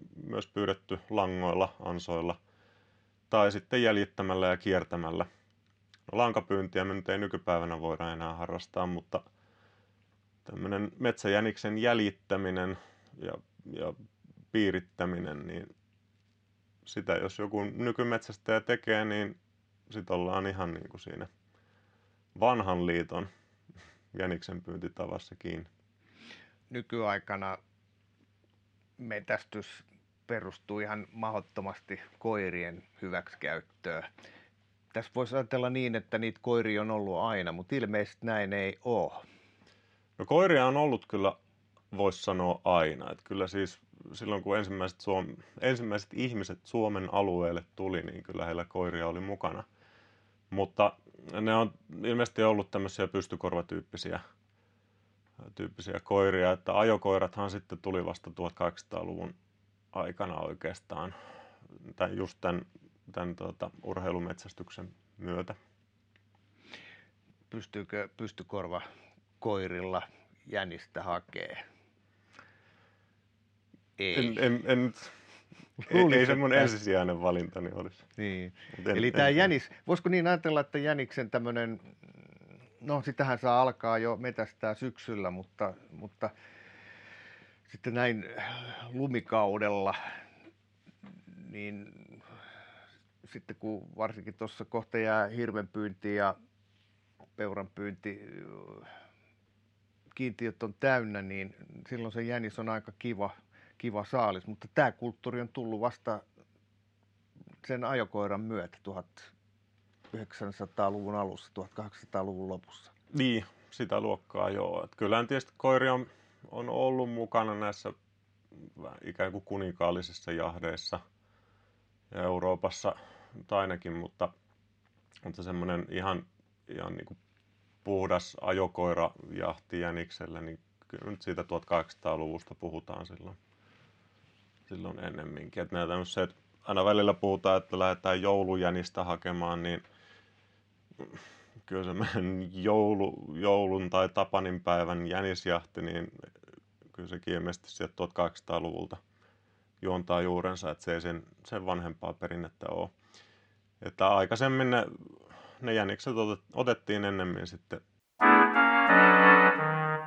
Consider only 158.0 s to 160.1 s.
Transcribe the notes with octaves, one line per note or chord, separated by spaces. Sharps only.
A3 B3 D4 E4 G#4
A#3 C#4 F5
F#3 C#4 D4 A4 B4 D#5
D#3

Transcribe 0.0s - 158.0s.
myös pyydetty langoilla, ansoilla tai sitten jäljittämällä ja kiertämällä. Lankapyyntiä me nyt ei nykypäivänä voida enää harrastaa, mutta tämmöinen metsäjäniksen jäljittäminen ja, ja piirittäminen, niin sitä jos joku nykymetsästäjä tekee, niin sitten ollaan ihan niin kuin siinä vanhan liiton jäniksen pyyntitavassa kiinni. Nykyaikana metästys perustuu ihan mahdottomasti koirien hyväksikäyttöön. Tässä voisi ajatella niin, että niitä koiria on ollut aina, mutta ilmeisesti näin ei ole. No koiria on ollut kyllä, voisi sanoa aina. Että kyllä siis silloin, kun ensimmäiset, Suom- ensimmäiset ihmiset Suomen alueelle tuli, niin kyllä heillä koiria oli mukana. Mutta ne on ilmeisesti ollut tämmöisiä pystykorvatyyppisiä tyyppisiä koiria, että ajokoirathan sitten tuli vasta 1800-luvun aikana oikeastaan, tämän, just tämän, tämän tuota, urheilumetsästyksen myötä. Pystyykö pystykorva koirilla jänistä hakee? Ei. En, en, en, Luulisin, ei, ei se mun ensisijainen valintani olisi. Niin. En, Eli en, tämä jänis, voisiko niin ajatella, että jäniksen tämmöinen no sitähän saa alkaa jo metästää syksyllä, mutta, mutta sitten näin lumikaudella, niin sitten kun varsinkin tuossa kohta jää hirvenpyynti ja peuranpyynti, kiintiöt on täynnä, niin silloin se jänis on aika kiva, kiva saalis. Mutta tämä kulttuuri on tullut vasta sen ajokoiran myötä 1900-luvun alussa, 1800-luvun lopussa. Niin, sitä luokkaa joo. Et kyllähän tietysti koiri on, on ollut mukana näissä ikään kuin kuninkaallisissa jahdeissa ja Euroopassa ainakin, mutta, mutta semmoinen ihan, ihan niin kuin puhdas ajokoira jahti jäniksellä, niin kyllä nyt siitä 1800-luvusta puhutaan silloin, silloin ennemminkin. Että näitä se, että aina välillä puhutaan, että lähdetään joulujänistä hakemaan, niin kyllä semmoinen joulu, joulun tai Tapanin päivän jänisjahti, niin kyllä sekin ilmeisesti sieltä 1800-luvulta juontaa juurensa, että se ei sen, sen vanhempaa perinnettä ole. Että aikaisemmin ne, ne jänikset otettiin ennemmin sitten